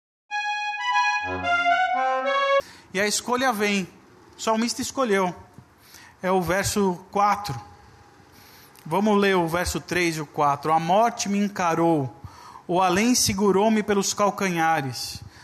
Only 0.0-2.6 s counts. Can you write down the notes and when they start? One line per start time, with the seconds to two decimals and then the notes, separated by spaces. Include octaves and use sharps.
0.31 G#5
0.80 B5
0.92 G#5
1.23 F#2
1.43 F5
1.70 F#5
1.94 C4
2.25 C#5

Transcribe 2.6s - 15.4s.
E a escolha vem. O salmista escolheu. É o verso 4. Vamos ler o verso 3 e o 4. A morte me encarou, o além segurou-me pelos calcanhares.